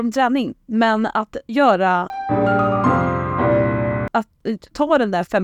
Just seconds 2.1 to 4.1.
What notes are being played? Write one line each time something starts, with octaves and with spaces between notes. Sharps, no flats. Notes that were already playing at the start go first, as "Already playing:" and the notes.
Already playing: G5
A#1 G#2 G3
F6
D#6
D6
F2 C3 F3 C6
C2 A#2 G3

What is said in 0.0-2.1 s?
om träning, men att göra,